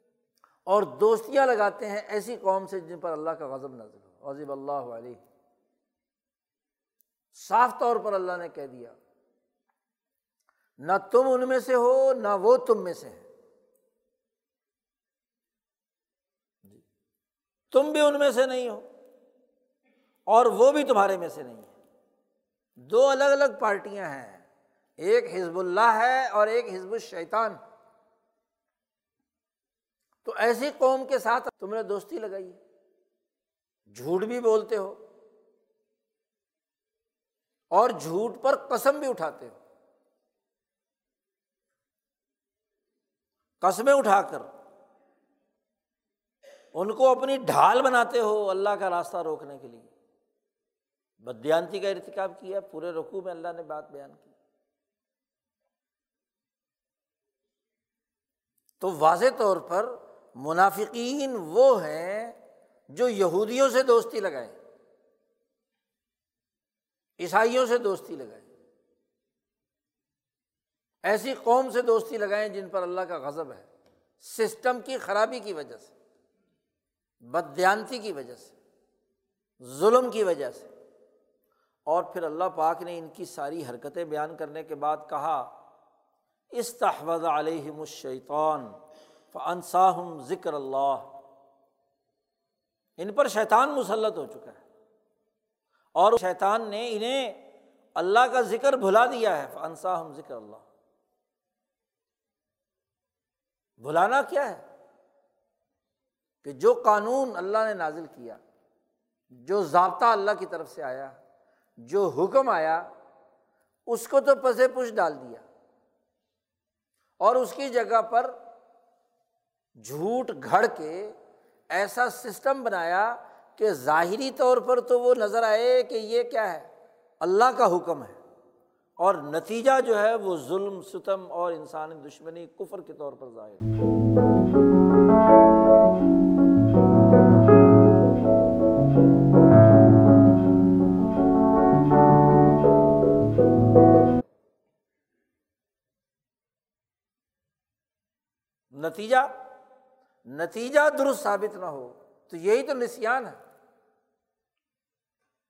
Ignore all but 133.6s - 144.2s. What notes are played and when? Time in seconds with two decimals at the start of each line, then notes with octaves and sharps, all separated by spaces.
133.61 A2
133.79 G#3 B3 E4 A4
133.98 A2
134.16 G#3 B3 E4 A4
134.34 F#3
134.53 C#4 G#4
134.72 F#3
134.90 C#4 G#4
135.09 A3
135.27 E4 A4 C#5 E5
135.45 A3
135.63 E4 A4 C#5 E5
135.82 F#3
136.00 C#4 E4
136.18 F#3
136.38 C#4 E4
136.56 A2
136.74 F#3 B3
136.92 A2
137.10 F#3 B3
137.29 A2
137.48 F#3 C#4 G#4
137.66 A2
137.84 F#3 C#4 G#4
138.03 B3
138.22 E4 A4 C#5 E5
138.41 B3
138.58 E4 A4 C#5 E5
138.77 C#3
138.95 F#3 C#4 E4 B4
139.14 C#3
139.33 F#3 C#4 E4 B4
139.51 A2
139.70 G#3 C#4 F#4
139.87 A2
140.06 G#3 C#4 F#4
140.25 F#3
140.43 C#4 F#4
140.61 F#3
140.80 C#4 F#4
140.99 A3
141.17 C#4 F#4 A4
141.35 A3
141.53 C#4 F#4 A4
141.73 D3
141.91 G#3 D4 F#4 A4
142.09 D3
142.27 G#3 D4 F#4 A4
142.46 A3
142.64 D4 G#4 B4 E5
142.83 A3
143.02 D4 G#4 B4 E5
143.20 A2
143.38 E3 B3 F#4 B4
143.57 A2
143.75 E3 B3 F#4 B4
143.94 B3